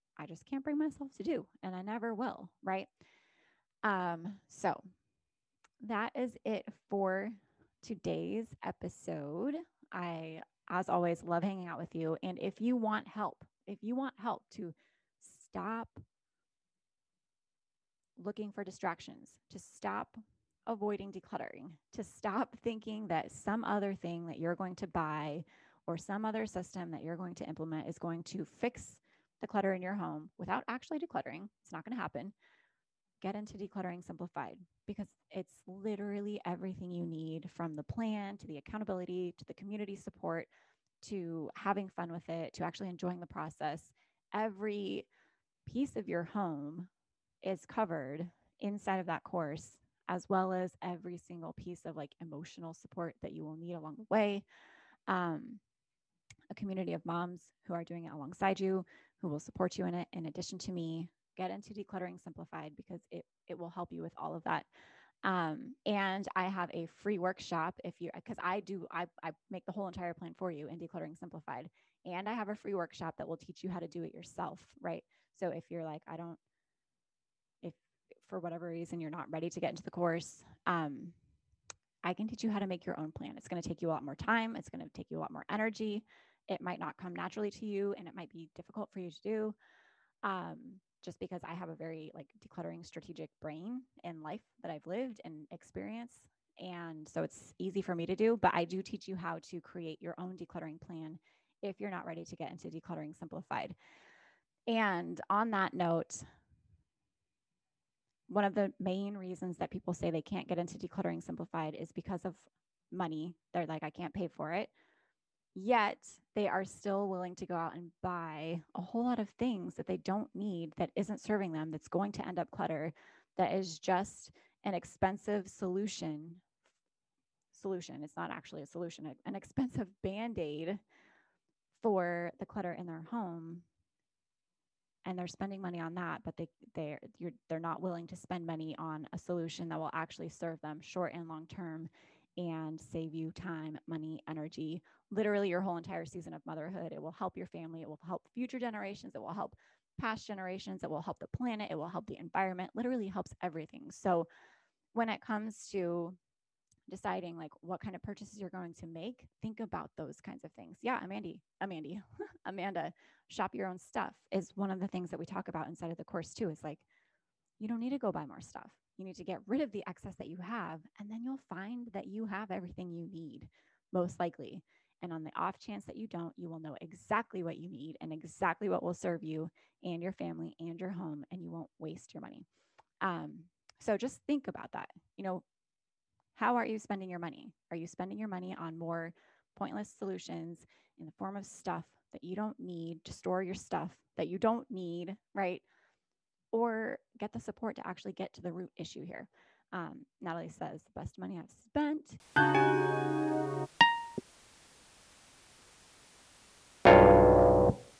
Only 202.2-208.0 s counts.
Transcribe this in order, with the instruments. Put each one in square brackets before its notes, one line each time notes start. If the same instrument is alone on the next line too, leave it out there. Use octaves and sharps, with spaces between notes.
[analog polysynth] C#3 D#4 F#4 [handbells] D4 F5 [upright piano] A5 F#6 G6
[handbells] G4 [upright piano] G#5
[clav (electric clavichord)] A#5
B1 G2 F4 C#5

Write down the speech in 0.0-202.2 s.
I just can't bring myself to do, and I never will, right? Um, so that is it for today's episode. I, as always, love hanging out with you. And if you want help, if you want help to stop looking for distractions, to stop avoiding decluttering, to stop thinking that some other thing that you're going to buy or some other system that you're going to implement is going to fix the clutter in your home without actually decluttering. It's not going to happen. Get into decluttering simplified because it's literally everything you need from the plan to the accountability to the community support to having fun with it to actually enjoying the process. Every piece of your home is covered inside of that course, as well as every single piece of like emotional support that you will need along the way. Um, a community of moms who are doing it alongside you, who will support you in it. In addition to me, get into decluttering simplified because it it will help you with all of that. Um, and I have a free workshop if you because I do I, I make the whole entire plan for you in decluttering simplified. And I have a free workshop that will teach you how to do it yourself, right? So if you're like, I don't if for whatever reason you're not ready to get into the course, um, I can teach you how to make your own plan. It's going to take you a lot more time. It's going to take you a lot more energy it might not come naturally to you and it might be difficult for you to do um, just because i have a very like decluttering strategic brain in life that i've lived and experienced and so it's easy for me to do but i do teach you how to create your own decluttering plan if you're not ready to get into decluttering simplified. And on that note one of the main reasons that people say they can't get into decluttering simplified is because of money. They're like i can't pay for it Yet they are still willing to go out and buy a whole lot of things that they don't need, that isn't serving them, that's going to end up clutter, that is just an expensive solution. Solution, it's not actually a solution, an expensive band aid for the clutter in their home and they're spending money on that but they they're they're not willing to spend money on a solution that will actually serve them short and long term and save you time money energy literally your whole entire season of motherhood. It will help your family. It will help future generations. It will help past generations. It will help the planet. It will help the environment. Literally helps everything. So when it comes to deciding like what kind of purchases you're going to make, think about those kinds of things. Yeah, Amanda, Amanda, Amanda, shop your own stuff is one of the things that we talk about inside of the course too. Is like you don't need to go buy more stuff. You need to get rid of the excess that you have, and then you'll find that you have everything you need, most likely. And on the off chance that you don't, you will know exactly what you need and exactly what will serve you and your family and your home, and you won't waste your money. Um, so just think about that. You know, how are you spending your money? Are you spending your money on more pointless solutions in the form of stuff that you don't need to store your stuff that you don't need, right? Or get the support to actually get to the root issue here. Um, Natalie says, the best money I've spent.